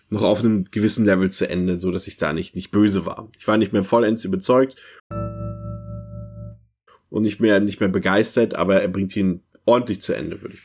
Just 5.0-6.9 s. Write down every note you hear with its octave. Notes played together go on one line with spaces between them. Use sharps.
B1 A2 E3 F#3 D5 E6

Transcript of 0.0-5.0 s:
noch auf einem gewissen Level zu Ende, so dass ich da nicht, nicht böse war. Ich war nicht mehr vollends überzeugt